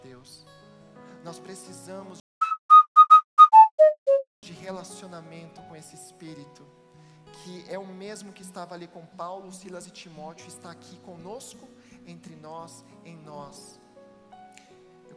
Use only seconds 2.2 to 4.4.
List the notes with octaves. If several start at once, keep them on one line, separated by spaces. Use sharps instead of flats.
E6
D#6
D#6
D#6
D#6
A5
D#5
C#5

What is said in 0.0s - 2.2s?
Deus. Nós precisamos